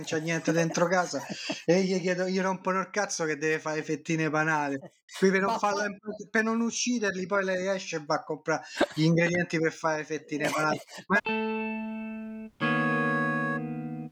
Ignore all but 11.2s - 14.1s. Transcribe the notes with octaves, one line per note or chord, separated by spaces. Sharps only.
A3 A4
D#3 A#3 B3 C#5